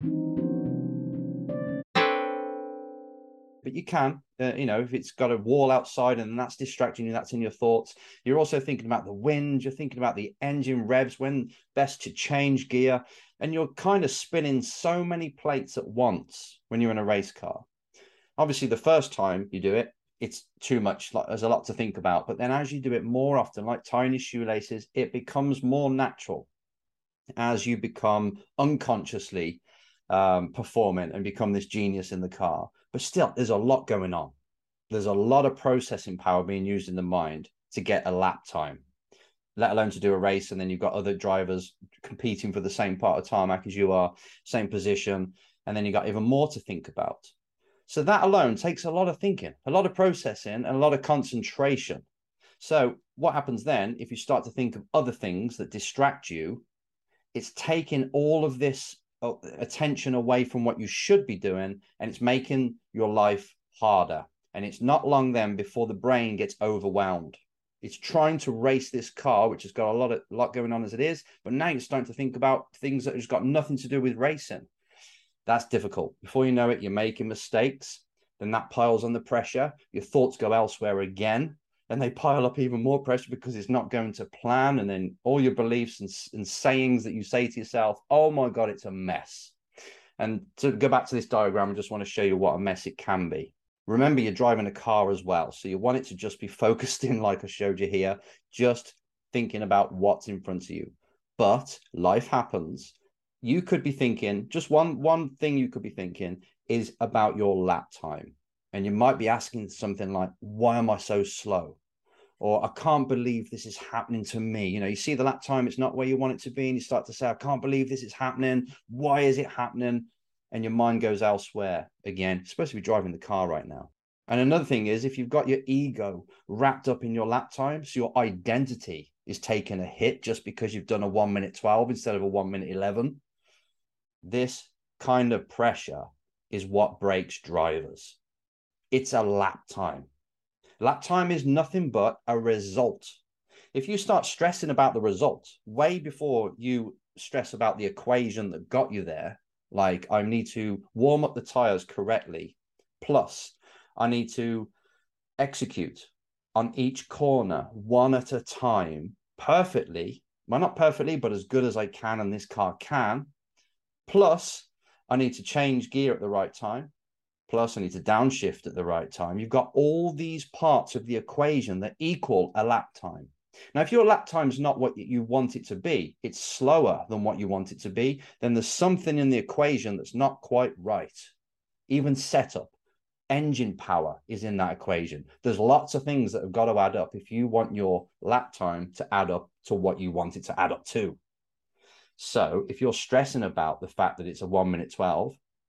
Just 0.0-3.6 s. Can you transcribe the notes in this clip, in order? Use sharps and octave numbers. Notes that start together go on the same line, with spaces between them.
D#3 E3 G3 C4 D4 D#4
F3 B3 C#4 D4 F#4 C5
C3 G3
F3 C#4
D3 A#3 C5 D5
A3 C#4
C4 D4 A4 B4 C#5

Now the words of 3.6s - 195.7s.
But you can, uh, you know, if it's got a wall outside and that's distracting you, that's in your thoughts. You're also thinking about the wind. You're thinking about the engine revs, when best to change gear. And you're kind of spinning so many plates at once when you're in a race car. Obviously, the first time you do it, it's too much. Like there's a lot to think about. But then as you do it more often, like tying your shoelaces, it becomes more natural as you become unconsciously um, performing and become this genius in the car. But still, there's a lot going on. There's a lot of processing power being used in the mind to get a lap time, let alone to do a race. And then you've got other drivers competing for the same part of tarmac as you are, same position. And then you've got even more to think about. So that alone takes a lot of thinking, a lot of processing, and a lot of concentration. So what happens then if you start to think of other things that distract you? It's taking all of this uh, attention away from what you should be doing, and it's making your life harder. And it's not long then before the brain gets overwhelmed. It's trying to race this car, which has got a lot of lot going on as it is, but now you're starting to think about things that has got nothing to do with racing. That's difficult. Before you know it, you're making mistakes. Then that piles on the pressure. Your thoughts go elsewhere again, and they pile up even more pressure because it's not going to plan. And then all your beliefs and, and sayings that you say to yourself, oh my God, it's a mess. And to go back to this diagram, I just want to show you what a mess it can be. Remember, you're driving a car as well. So you want it to just be focused in, like I showed you here, just thinking about what's in front of you. But life happens. You could be thinking, just one one thing you could be thinking is about your lap time. And you might be asking something like, why am I so slow? Or I can't believe this is happening to me. You know, you see the lap time, it's not where you want it to be, and you start to say, I can't believe this is happening. Why is it happening? and your mind goes elsewhere again. Supposed to be driving the car right now. And another thing is if you've got your ego wrapped up in your lap time, so your identity is taking a hit just because you've done a one minute 12 instead of a one minute 11, this kind of pressure is what breaks drivers. It's a lap time. Lap time is nothing but a result. If you start stressing about the result way before you stress about the equation that got you there, like I need to warm up the tires correctly. Plus, I need to execute on each corner one at a time perfectly. Well, not perfectly, but as good as I can, and this car can. Plus, I need to change gear at the right time. Plus, I need to downshift at the right time. You've got all these parts of the equation that equal a lap time. Now, if your lap time's not what you want it to be, it's slower than what you want it to be, then there's something in the equation that's not quite right. Even setup, engine power is in that equation. There's lots of things that have got to add up if you want your lap time to add up to what you want it to add up to. So if you're stressing about the fact that it's a one minute 12,